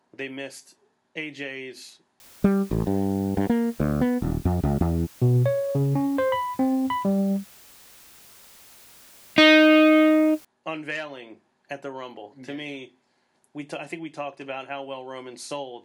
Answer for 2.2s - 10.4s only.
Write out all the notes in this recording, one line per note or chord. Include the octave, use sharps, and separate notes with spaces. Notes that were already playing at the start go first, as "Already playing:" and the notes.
G3
A1
G2
G2
A#3
D2
B3
D#1
F2
C#2
E2
B2
C#5
C#3
C#4
C5
B5
C4
B5
G3
D#4